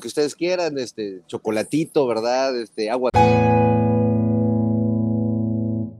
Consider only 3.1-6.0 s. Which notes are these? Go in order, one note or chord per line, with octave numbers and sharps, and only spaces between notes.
E2 A2 B4 F#5 G#5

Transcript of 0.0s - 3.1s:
que ustedes quieran, este, chocolatito, ¿verdad? Este, agua